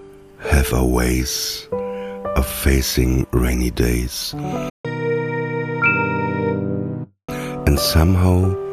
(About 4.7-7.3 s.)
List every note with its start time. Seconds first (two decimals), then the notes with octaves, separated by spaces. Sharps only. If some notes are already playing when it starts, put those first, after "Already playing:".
4.85 B2 D#3 A#4
5.82 G2 F6 D7 E7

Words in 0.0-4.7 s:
have our ways of facing rainy days,